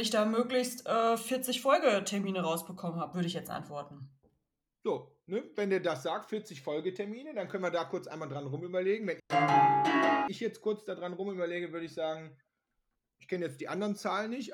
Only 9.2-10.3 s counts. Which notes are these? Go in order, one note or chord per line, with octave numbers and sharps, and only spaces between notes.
D3 D#3 C#5 F5
A2 C#3 G3 G#5
A3 C#4 D#4 E4 F#4
A2 C#4 D#5 G#5